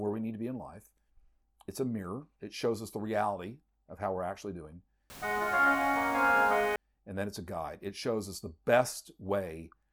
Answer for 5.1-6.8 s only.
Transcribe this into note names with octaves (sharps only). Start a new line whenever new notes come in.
G#3 D#5 F#5
F4 D#5 F#5
C#5 F5
C#4
D#5 F#5
C#4
A#3
C4 F5 G#5
G#3
G#4 D#5 F#5